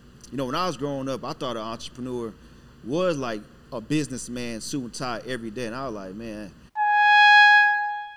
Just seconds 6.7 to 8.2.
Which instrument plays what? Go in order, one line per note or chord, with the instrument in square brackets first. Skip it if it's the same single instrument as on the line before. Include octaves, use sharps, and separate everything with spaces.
[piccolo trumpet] G#5